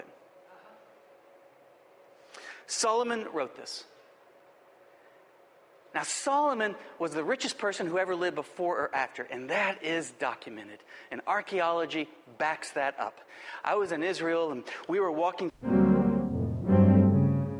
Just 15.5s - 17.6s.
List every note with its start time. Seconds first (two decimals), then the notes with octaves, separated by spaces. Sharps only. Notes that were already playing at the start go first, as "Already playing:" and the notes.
15.65 D2 F#3 G3 A#3 C4
16.32 F1 A2
16.65 F1 G2 F#3 G3 A3 C4
17.09 C#3